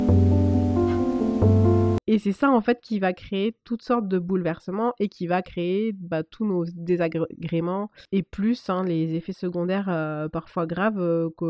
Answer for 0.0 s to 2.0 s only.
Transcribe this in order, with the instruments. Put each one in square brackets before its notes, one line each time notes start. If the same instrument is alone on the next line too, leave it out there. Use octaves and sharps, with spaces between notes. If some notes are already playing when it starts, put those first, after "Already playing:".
Already playing: [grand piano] G#3 B3 D4
[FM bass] F#2 [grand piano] G4
[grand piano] D4
B3
F4
C4
A3
[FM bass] G2 [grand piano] A3
[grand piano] F4